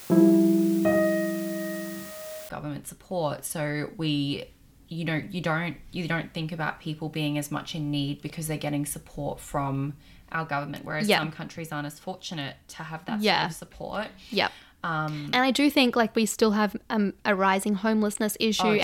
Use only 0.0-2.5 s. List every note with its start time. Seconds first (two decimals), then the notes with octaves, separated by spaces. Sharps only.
0.10 F3 G3 E4
0.85 D#5